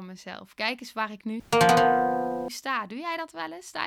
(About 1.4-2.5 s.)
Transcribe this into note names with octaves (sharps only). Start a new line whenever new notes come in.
A#3
F3
B3
F3